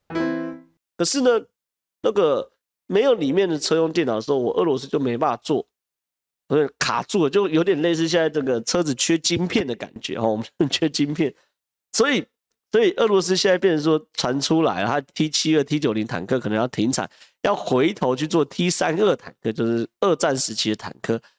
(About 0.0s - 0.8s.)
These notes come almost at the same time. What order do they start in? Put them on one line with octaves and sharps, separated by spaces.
E3 E4 C4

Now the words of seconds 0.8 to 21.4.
可是呢，那个没有里面的车用电脑的时候，我俄罗斯就没办法做，所以卡住了，就有点类似现在这个车子缺晶片的感觉哈，我们 缺晶片。所以，所以俄罗斯现在变成说传出来，他 T 七二、T 九零坦克可能要停产，要回头去做 T 三二坦克，就是二战时期的坦克。